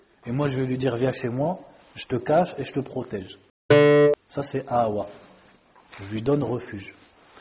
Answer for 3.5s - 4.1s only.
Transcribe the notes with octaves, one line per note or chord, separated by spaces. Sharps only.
D3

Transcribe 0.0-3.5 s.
et moi je vais lui dire viens chez moi, je te cache et je te protège.